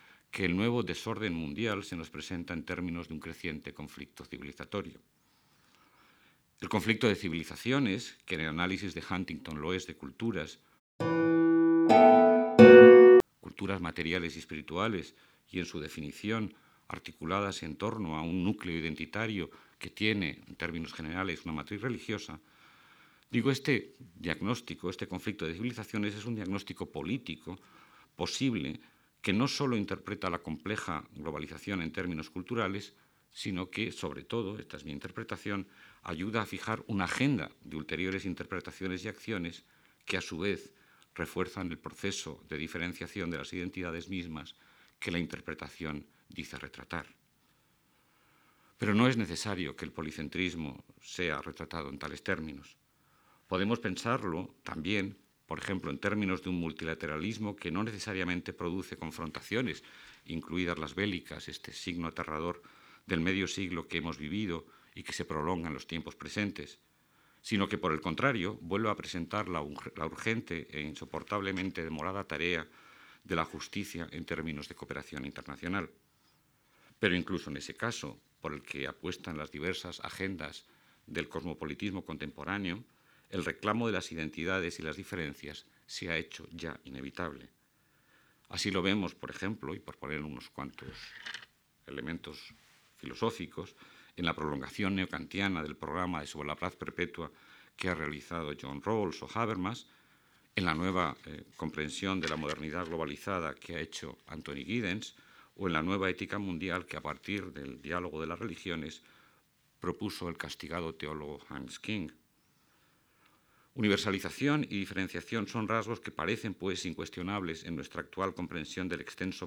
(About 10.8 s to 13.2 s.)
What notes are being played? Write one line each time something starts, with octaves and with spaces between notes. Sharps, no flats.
E3
B3 A4 E5 G5
A#3 B3 F#4 B4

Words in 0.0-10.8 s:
que el nuevo desorden mundial se nos presenta en términos de un creciente conflicto civilizatorio. El conflicto de civilizaciones, que en el análisis de Huntington lo es de culturas,